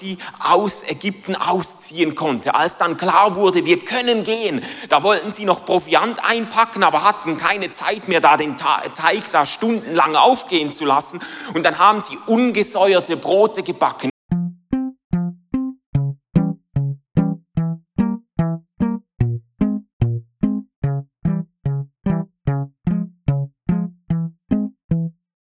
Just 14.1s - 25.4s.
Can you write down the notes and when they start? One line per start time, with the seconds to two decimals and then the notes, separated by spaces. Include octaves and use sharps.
14.31 F3
14.73 C4
15.13 F3
15.54 C4
15.95 C#3
16.35 E3 G3 C#4
16.76 C#3
17.17 E3 G3 C#4
17.57 E3
17.98 G3 A#3
18.39 E3
18.80 G3 A#3
19.20 A#2
19.61 G#3 C4
20.01 A#2
20.43 G#3 C4
20.84 C#3
21.25 E3 G3
21.65 C#3
22.06 E3 G3
22.47 C#3
22.87 F3 G#3
23.28 C#3
23.69 F3 G#3
24.10 E3
24.51 G#3 C4
24.91 E3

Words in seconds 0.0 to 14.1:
sie aus Ägypten ausziehen konnte, als dann klar wurde, wir können gehen. Da wollten sie noch Proviant einpacken, aber hatten keine Zeit mehr, da den Teig da stundenlang aufgehen zu lassen. Und dann haben sie ungesäuerte Brote gebacken